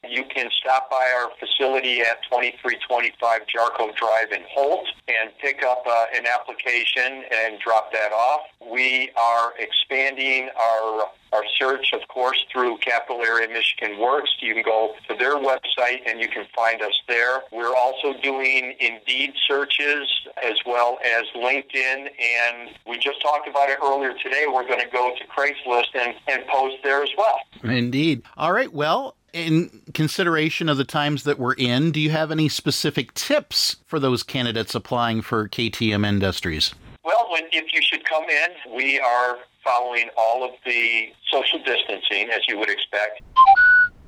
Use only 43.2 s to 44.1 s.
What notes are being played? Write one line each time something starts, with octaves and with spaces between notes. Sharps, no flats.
C6
G5
F#6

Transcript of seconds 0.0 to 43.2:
You can stop by our facility at 2325 Jarco Drive in Holt and pick up uh, an application and drop that off. We are expanding our our search, of course, through Capital Area Michigan Works. You can go to their website and you can find us there. We're also doing Indeed searches as well as LinkedIn, and we just talked about it earlier today. We're going to go to Craigslist and, and post there as well. Indeed. All right. Well, in consideration of the times that we're in, do you have any specific tips for those candidates applying for KTM Industries? Well, when, if you should come in, we are following all of the social distancing as you would expect.